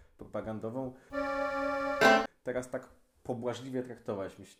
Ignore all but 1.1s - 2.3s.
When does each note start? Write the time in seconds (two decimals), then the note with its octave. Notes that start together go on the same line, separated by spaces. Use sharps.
1.13 C#4 D5
2.01 A3 B3 C4